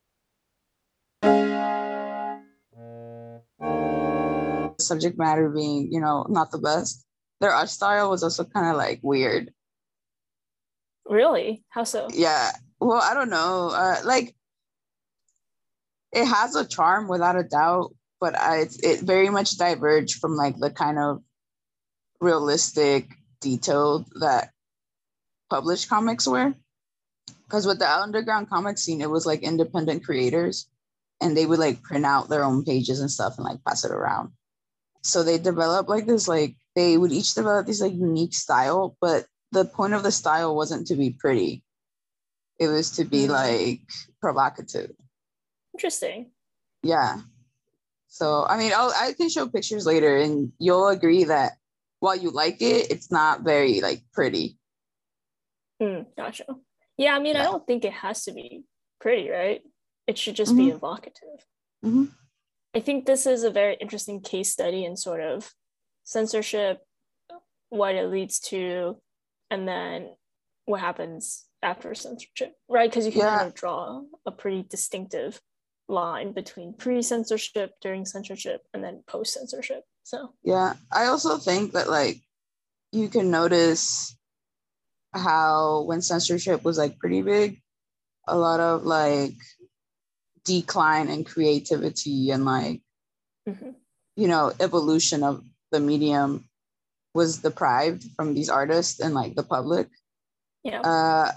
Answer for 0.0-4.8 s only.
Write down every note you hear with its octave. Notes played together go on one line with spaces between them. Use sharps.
G#3 C#4 G#4 F5
A#2
D#2 D3 D#3 A#3 C#5 G5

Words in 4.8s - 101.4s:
subject matter being, you know, not the best, their art style was also kind of like weird. Really? How so? Yeah. Well, I don't know. Uh, like, it has a charm without a doubt, but I, it, it very much diverged from like the kind of realistic, detailed that published comics were. Because with the underground comic scene, it was like independent creators and they would like print out their own pages and stuff and like pass it around. So they developed like this like they would each develop this like unique style, but the point of the style wasn't to be pretty. It was to be mm-hmm. like provocative. Interesting. Yeah. So I mean, I'll, I can show pictures later, and you'll agree that while you like it, it's not very like pretty. Mm, gotcha. Yeah, I mean, yeah. I don't think it has to be pretty, right? It should just mm-hmm. be evocative. Mm-hmm. I think this is a very interesting case study in sort of censorship, what it leads to, and then what happens after censorship, right? Because you can yeah. kind of draw a pretty distinctive line between pre-censorship, during censorship, and then post-censorship. So yeah, I also think that like you can notice how when censorship was like pretty big, a lot of like decline in creativity and like mm-hmm. you know evolution of the medium was deprived from these artists and like the public. Yeah. Uh,